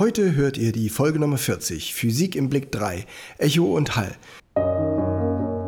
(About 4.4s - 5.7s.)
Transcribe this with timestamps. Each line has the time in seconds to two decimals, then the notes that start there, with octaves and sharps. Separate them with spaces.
4.56 F#2 D#5
4.78 D#3
4.98 F#2
5.18 A#3
5.40 F#2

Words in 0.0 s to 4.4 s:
Heute hört ihr die Folge Nummer 40, Physik im Blick 3, Echo und Hall.